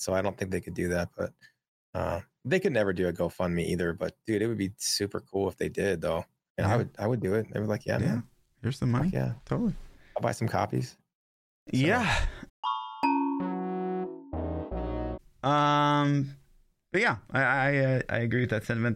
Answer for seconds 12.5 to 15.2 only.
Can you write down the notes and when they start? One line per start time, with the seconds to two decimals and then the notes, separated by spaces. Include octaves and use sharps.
12.64 A5 B5 C#6
13.03 C#4 A5 A#5
13.40 E3 F#3 F#4
14.33 E2 G2 A3 D#4
14.71 A#1 F#3 D#4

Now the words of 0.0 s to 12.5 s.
So I don't think they could do that, but uh, they could never do a GoFundMe either. But dude, it would be super cool if they did, though. And Yeah. I would I would do it. They were like, yeah, Yeah. man, Here's the money. yeah, Totally. I'll buy some copies. Yeah.